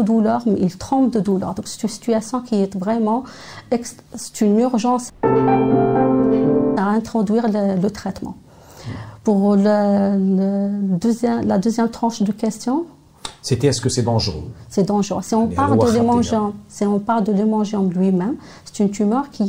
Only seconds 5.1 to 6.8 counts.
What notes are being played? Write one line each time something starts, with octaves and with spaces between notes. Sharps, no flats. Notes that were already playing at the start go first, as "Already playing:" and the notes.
C3 A4 A5
A3 G5
C3 F5
C4 G5
A3
D3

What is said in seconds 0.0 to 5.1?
douleur, mais il tremble de douleur. Donc c'est une situation qui est vraiment, c'est une urgence